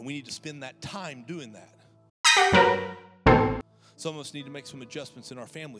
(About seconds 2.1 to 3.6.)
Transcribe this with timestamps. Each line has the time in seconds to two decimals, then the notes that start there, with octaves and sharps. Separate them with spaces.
2.25 A#5 D#6 G6 A#6 B6
2.37 G4 F#5
2.52 G2 F#3 A#4 B4
3.26 A1 B2 C4 A4 C5